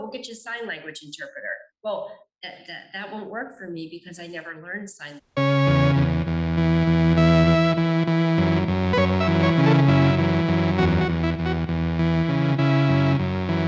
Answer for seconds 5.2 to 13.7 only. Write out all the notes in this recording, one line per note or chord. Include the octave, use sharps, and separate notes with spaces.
C#3 C#5
E2
E2
E2
E3
E2
E3 E5
E3
E3
E3
F#2
F#2
B4
F#2 C#5
E5
E3
C#5
C#3
A4
F#2 E4
E3
F#2
E2 F#4
F#4
E2
E4
E2
F#4
E2
E3
C#3
C#3 E4
F#2
F#2
E3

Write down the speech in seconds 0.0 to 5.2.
we'll get you a sign language interpreter. Well, that, that, that won't work for me because I never learned sign